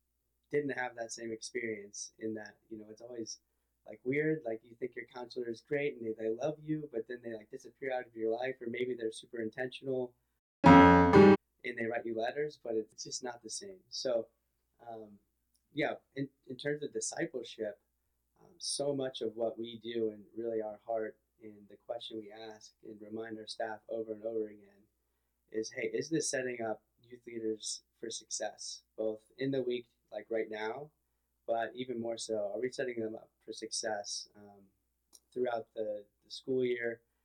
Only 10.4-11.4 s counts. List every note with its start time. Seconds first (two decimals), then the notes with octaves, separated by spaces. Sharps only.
10.64 F2 C#4
11.13 G#2 G3